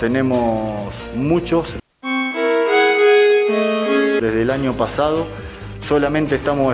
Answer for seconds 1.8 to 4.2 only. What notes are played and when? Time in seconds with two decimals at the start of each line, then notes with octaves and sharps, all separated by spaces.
2.03 C4 C#6
2.33 E4 A#4
2.67 G#4 F#5
2.96 G#4
3.47 A3 D#5
3.85 C#4 G#4